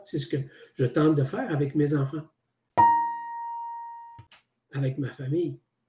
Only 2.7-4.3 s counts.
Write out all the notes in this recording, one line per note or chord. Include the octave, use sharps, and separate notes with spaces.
A#5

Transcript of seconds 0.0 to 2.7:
C'est ce que je tente de faire avec mes enfants,